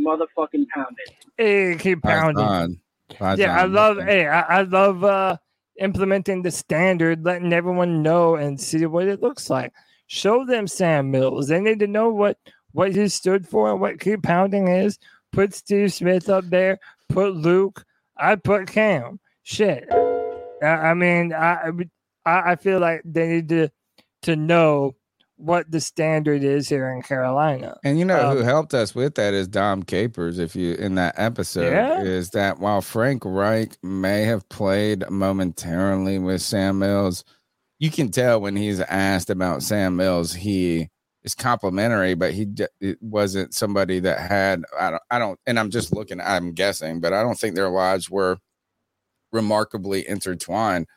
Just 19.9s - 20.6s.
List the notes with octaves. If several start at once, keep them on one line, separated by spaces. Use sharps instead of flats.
A4 B4 F5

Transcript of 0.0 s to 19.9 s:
motherfucking pounding. Hey, keep pounding. Fine. Fine, yeah, I love. Hey, I, I love uh implementing the standard, letting everyone know and see what it looks like. Show them Sam Mills. They need to know what what he stood for and what keep pounding is. Put Steve Smith up there. Put Luke. I put Cam. Shit.